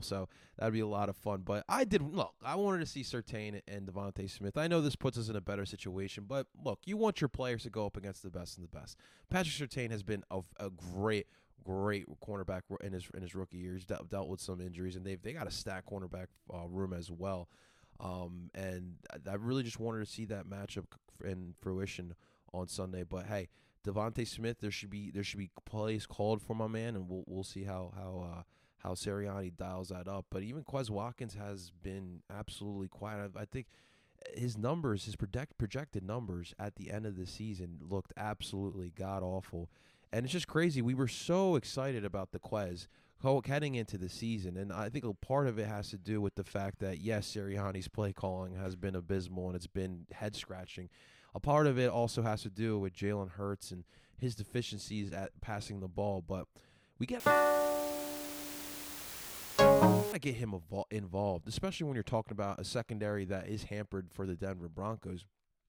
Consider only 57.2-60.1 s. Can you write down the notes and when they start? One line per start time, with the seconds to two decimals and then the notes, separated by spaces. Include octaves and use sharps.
57.26 D4 F#4
59.59 G1 G#3 C#4 C#5
59.81 A2 F#3 D#4